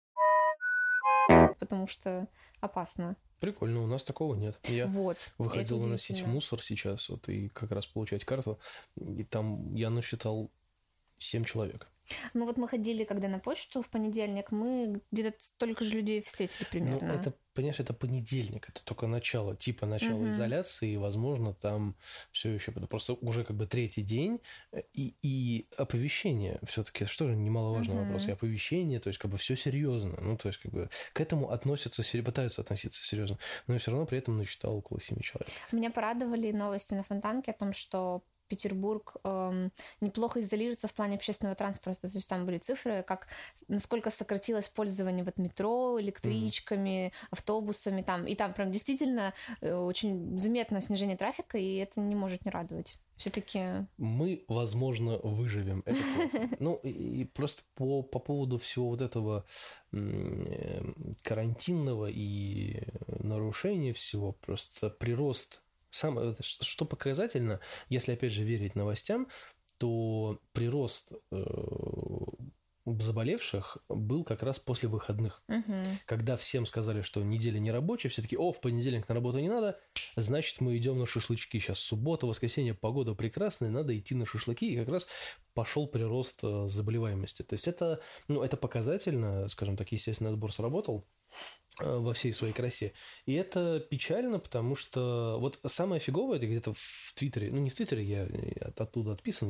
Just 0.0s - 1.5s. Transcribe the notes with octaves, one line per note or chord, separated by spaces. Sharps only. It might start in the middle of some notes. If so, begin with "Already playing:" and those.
D#5 B5
F#6
C5 G#5 C6
E2 F#4 G4 D#5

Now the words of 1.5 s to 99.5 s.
потому что опасно. Прикольно, у нас такого нет. Я вот, выходил выносить мусор сейчас, вот и как раз получать карту, и там я насчитал семь человек. Ну вот мы ходили, когда на почту в понедельник, мы где-то столько же людей встретили примерно. Ну, это, понимаешь, это понедельник, это только начало, типа начало угу. изоляции, и, возможно, там все еще просто уже как бы третий день, и, и оповещение все-таки, что же немаловажный угу. вопрос, и оповещение, то есть как бы все серьезно, ну то есть как бы к этому относятся, пытаются относиться серьезно, но я все равно при этом насчитал около семи человек. Меня порадовали новости на Фонтанке о том, что Петербург эм, неплохо изолируется в плане общественного транспорта. То есть там были цифры, как насколько сократилось пользование вот метро, электричками, mm-hmm. автобусами. Там, и там прям действительно э, очень заметное снижение трафика, и это не может не радовать. Все-таки... Мы, возможно, выживем. Это классно. Ну, и просто по, по поводу всего вот этого э, карантинного и нарушения всего, просто прирост Самое, что показательно, если опять же верить новостям, то прирост э, заболевших был как раз после выходных. Угу. Когда всем сказали, что неделя не рабочая, все таки о, в понедельник на работу не надо, значит, мы идем на шашлычки. Сейчас суббота, воскресенье, погода прекрасная, надо идти на шашлыки, и как раз пошел прирост э, заболеваемости. То есть это, ну, это показательно, скажем так, естественный отбор сработал, Э, во всей своей красе. И это печально, потому что вот самое фиговое, это где-то в Твиттере, ну не в Твиттере, я оттуда отписан,